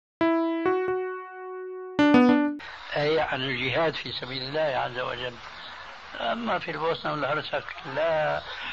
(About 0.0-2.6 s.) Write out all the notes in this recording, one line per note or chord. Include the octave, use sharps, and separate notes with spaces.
E4
F#4
F#4
D4
B3
D4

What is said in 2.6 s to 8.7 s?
أي عن الجهاد في سبيل الله عز وجل. أما في البوسنة والهرسك لا